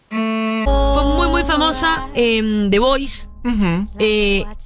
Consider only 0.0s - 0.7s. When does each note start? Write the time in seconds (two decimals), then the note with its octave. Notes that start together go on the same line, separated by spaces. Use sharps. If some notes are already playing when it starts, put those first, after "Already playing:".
0.12 A3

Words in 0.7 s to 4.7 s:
muy, muy famosa en The Voice. Eh,